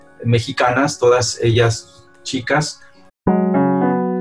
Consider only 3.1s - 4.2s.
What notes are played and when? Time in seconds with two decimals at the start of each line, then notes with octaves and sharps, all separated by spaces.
3.27 F#3 G#3
3.54 C#3
3.81 B3